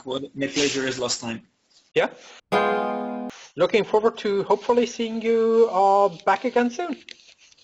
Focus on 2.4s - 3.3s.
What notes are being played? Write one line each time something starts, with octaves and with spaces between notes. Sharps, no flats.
G#3 B3 F4 G5